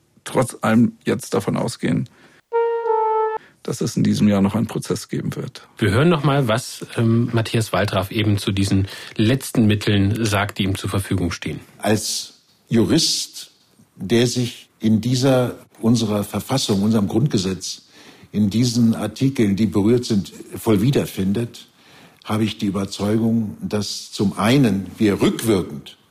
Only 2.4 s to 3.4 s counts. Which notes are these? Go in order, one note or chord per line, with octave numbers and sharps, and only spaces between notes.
A#4
A4